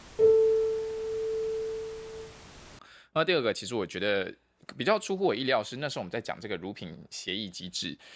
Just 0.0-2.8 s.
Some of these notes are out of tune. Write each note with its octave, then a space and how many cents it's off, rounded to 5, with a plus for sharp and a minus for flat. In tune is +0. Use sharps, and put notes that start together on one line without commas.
A4 +10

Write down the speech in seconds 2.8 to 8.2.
嗯、那第二个，其实我觉得。比较出乎我意料是，那时候我们在讲这个乳品协议机制，